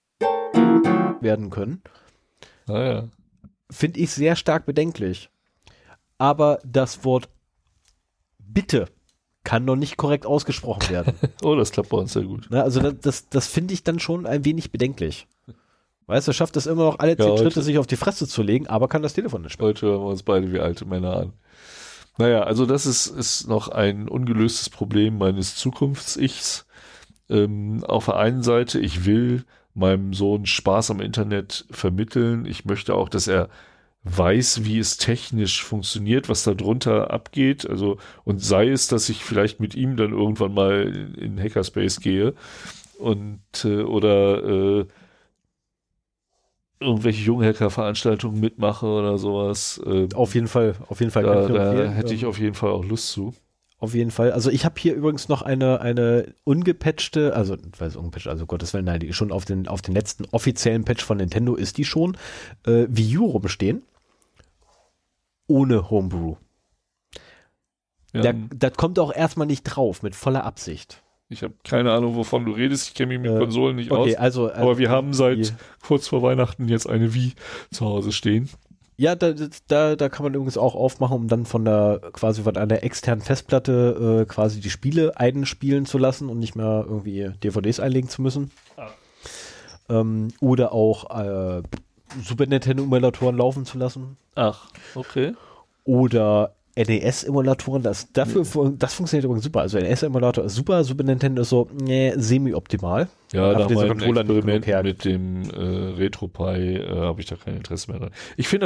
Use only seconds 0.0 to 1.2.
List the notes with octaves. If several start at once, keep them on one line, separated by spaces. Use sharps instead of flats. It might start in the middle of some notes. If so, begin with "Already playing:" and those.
A4 A#4 C5 C#5 G5 A5
C#3 E3 F3 A#3 E4 F#4
D#3 F3 F#3 A3 C4 F4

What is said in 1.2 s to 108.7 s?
werden können Naja. finde ich sehr stark bedenklich. Aber das Wort bitte kann noch nicht korrekt ausgesprochen werden. Oh, das klappt bei uns sehr gut. Na, also das, das, das finde ich dann schon ein wenig bedenklich. Weißt du, schafft es immer noch alle Ja, zehn Schritte, sich auf die Fresse zu legen, aber kann das Telefon nicht sprechen. Heute hören wir uns beide wie alte Männer an. Naja, also das ist, ist noch ein ungelöstes Problem meines Zukunfts-Ichs. Ähm, auf der einen Seite, ich will meinem Sohn Spaß am Internet vermitteln. Ich möchte auch, dass er weiß, wie es technisch funktioniert, was da drunter abgeht. Also, und sei es, dass ich vielleicht mit ihm dann irgendwann mal in, in Hackerspace gehe und äh, oder äh, irgendwelche Junghacker-Veranstaltungen mitmache oder sowas. Äh, Auf jeden Fall, auf jeden Fall. da, ich da hätte ich Ähm, auf jeden Fall auch Lust zu. auf jeden Fall. Also ich habe hier übrigens noch eine, eine ungepatchte, also, weiß ungepatcht, also Gottes Willen, nein, die ist schon auf den, auf den letzten offiziellen Patch von Nintendo ist die schon, äh, Wii U rumstehen. Ohne Homebrew. Ja, Da, das kommt auch erstmal nicht drauf, mit voller Absicht. Ich habe keine Ahnung, wovon du redest. Ich kenne mich mit Äh, Konsolen nicht Okay, aus. also. äh, Aber wir haben seit die- kurz vor Weihnachten jetzt eine Wii zu Hause stehen. Ja, da, da, da kann man übrigens auch aufmachen, um dann von der quasi von einer externen Festplatte äh, quasi die Spiele einspielen zu lassen und nicht mehr irgendwie DVDs einlegen zu müssen. Ah. Ähm, oder auch äh, Super Nintendo-Emulatoren laufen zu lassen. Ach, okay. Oder NES-Emulatoren, das, dafür, das funktioniert übrigens super. Also NES-Emulator ist super, Super Nintendo ist so nee, semi-optimal. Ja, nach meinem Experiment mit dem äh, RetroPie äh, habe ich da kein Interesse mehr dran. Ich finde